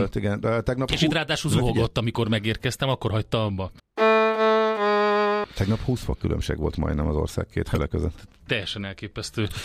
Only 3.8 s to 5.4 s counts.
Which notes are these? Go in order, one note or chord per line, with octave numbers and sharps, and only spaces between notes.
A3
A3
G#3